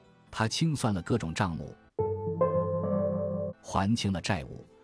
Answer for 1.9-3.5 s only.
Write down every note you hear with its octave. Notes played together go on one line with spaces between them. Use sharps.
G2 A4
E3
C5
G2
G3 D5